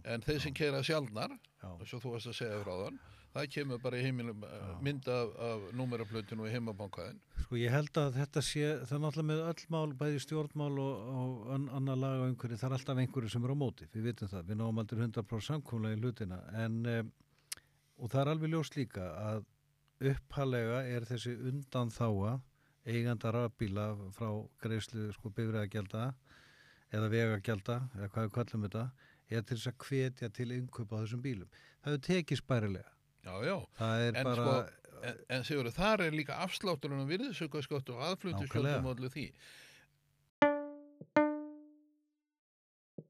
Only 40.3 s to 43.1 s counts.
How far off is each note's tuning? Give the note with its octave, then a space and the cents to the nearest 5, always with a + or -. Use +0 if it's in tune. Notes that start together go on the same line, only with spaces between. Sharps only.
D4 -20
D4 +30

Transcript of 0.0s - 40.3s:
en þeir sem keira sjálfnar Já. eins og þú varst að segja frá þann það kemur bara í heimilum mynd af, af númeraplötinu og heimabankaðin Sko ég held að þetta sé, það er náttúrulega með öll mál, bæði stjórnmál og, og an, annar laga einhverju, það er alltaf einhverju sem er á móti, við vitum það, við náum aldrei 100% samkúmlega í hlutina, en um, og það er alveg ljóst líka að upphalega er þessi undan þáa eiganda rafbíla frá greiðslu sko bifræðagjalda eða vegagjalda, eða hvað við kallum þetta, er til þess að hvetja til innkaupa á þessum bílum. Það hefur tekið spærilega. Já, já, Það er en bara, sko en, en segur þar er líka afslátturinn og virðisaukaskott og aðflutusköttum Nákvæmlega. og allir því